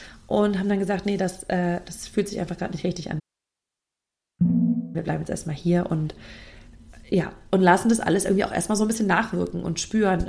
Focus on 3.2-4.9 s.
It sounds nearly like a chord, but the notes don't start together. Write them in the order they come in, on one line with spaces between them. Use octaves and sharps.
F3 A#3 B3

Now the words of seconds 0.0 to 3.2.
Und haben dann gesagt, nee, das, äh, das fühlt sich einfach gerade nicht richtig an.